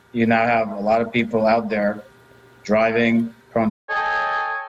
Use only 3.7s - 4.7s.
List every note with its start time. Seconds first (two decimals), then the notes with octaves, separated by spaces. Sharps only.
3.89 A4 C#5 D#5 G5 G#5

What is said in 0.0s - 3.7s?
you now have a lot of people out there driving, prone